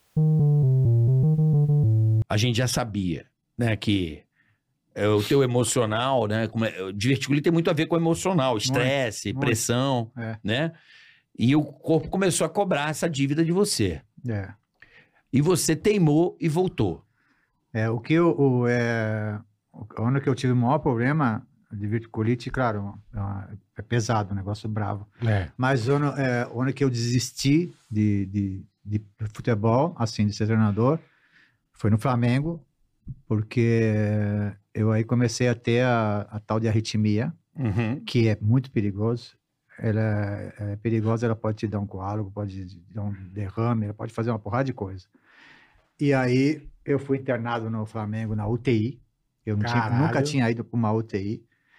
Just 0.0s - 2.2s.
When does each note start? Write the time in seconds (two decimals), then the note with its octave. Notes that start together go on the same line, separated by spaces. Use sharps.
0.16 D#3
0.39 D3
0.62 C3
0.85 A#2
1.07 C3
1.23 D#3
1.38 D#3
1.53 D3
1.68 D3
1.83 A2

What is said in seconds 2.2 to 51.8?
A gente já sabia, né, que é, o teu emocional, né, como é, diverticulite tem muito a ver com emocional, estresse, muito. pressão, É. né? E o corpo começou a cobrar essa dívida de você. É. E você teimou e voltou. É, o que eu, o, é, o ano que eu tive o maior problema de verticulite, claro, é, é pesado, um negócio bravo. É. Mas o ano, é, o ano que eu desisti de, de, de futebol, assim, de ser treinador, foi no Flamengo, porque eu aí comecei a ter a, a tal de arritmia, que é muito perigoso. Ela é, é perigosa, ela pode te dar um coágulo, pode te dar um derrame, ela pode fazer uma porrada de coisa. E aí eu fui internado no Flamengo na UTI. Eu tinha- nunca tinha ido para uma UTI.